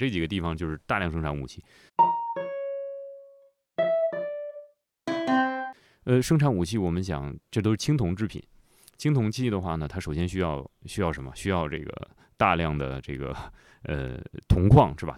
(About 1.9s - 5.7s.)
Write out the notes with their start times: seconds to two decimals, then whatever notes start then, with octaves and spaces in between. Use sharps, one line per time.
1.99 A#5
2.36 C#5
3.78 E5
4.12 D5
5.07 E4
5.27 C4